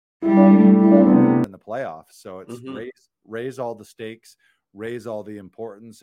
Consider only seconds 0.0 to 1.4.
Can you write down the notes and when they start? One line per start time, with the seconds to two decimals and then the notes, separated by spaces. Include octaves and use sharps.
0.22 G3 E4
0.37 D4
0.51 A3
0.80 G3 E4
0.92 D4
0.99 C4
1.07 C3 B3